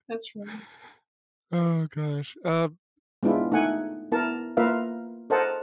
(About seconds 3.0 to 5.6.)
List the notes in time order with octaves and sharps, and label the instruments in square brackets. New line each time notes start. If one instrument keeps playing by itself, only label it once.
[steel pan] G#3 B3 D4 E4 F4
A3 D#4 F#5 G#5
B3 E4 A#4 A5
A#3 F4 A#4 B4 E5 F5
A4 A#4 C5 D#5 F#5 A5